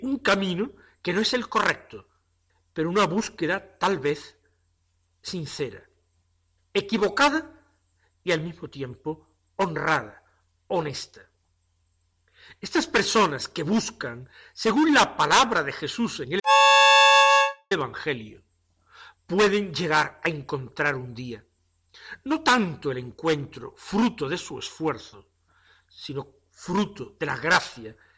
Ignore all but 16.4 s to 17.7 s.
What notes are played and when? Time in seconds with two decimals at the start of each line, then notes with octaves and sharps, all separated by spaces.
16.47 C#5 A5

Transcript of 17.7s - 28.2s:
Evangelio, pueden llegar a encontrar un día, no tanto el encuentro fruto de su esfuerzo, sino fruto de la gracia